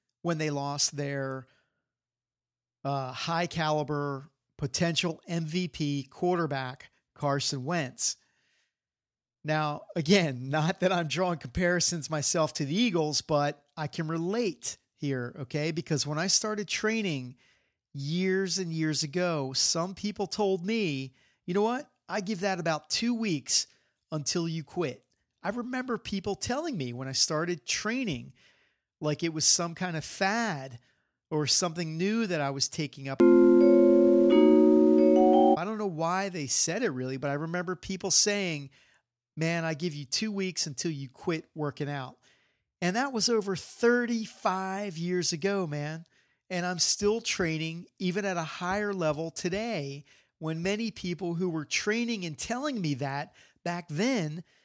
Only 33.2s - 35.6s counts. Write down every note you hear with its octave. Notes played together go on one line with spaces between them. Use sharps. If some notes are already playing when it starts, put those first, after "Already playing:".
Already playing: A3 C4 F4 C5
C#5
A#3 D#4 F#4
C#5
F#5
G5